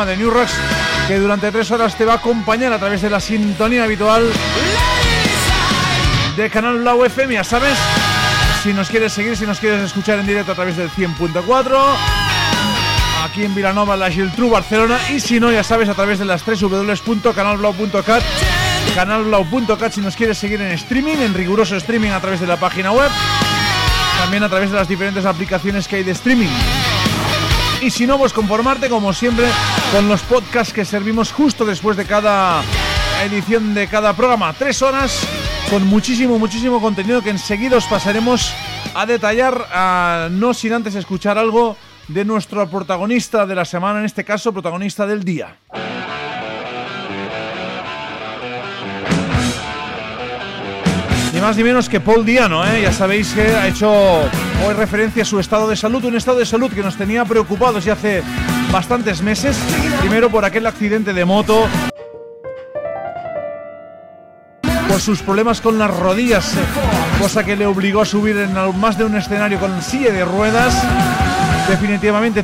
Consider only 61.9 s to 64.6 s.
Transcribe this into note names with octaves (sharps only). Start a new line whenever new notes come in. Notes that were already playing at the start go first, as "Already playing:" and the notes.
Already playing: D5
A#4
A#4
C5
D5
E5
G5
F5
F5
E5
D5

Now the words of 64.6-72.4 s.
por sus problemas con las rodillas, cosa que le obligó a subir en más de un escenario con silla de ruedas. Definitivamente